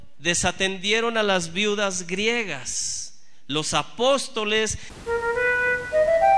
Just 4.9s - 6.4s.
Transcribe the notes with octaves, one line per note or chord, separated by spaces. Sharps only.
A#4
A#4
B4
D#5
E5
G5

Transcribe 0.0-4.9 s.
desatendieron a las viudas griegas. Los apóstoles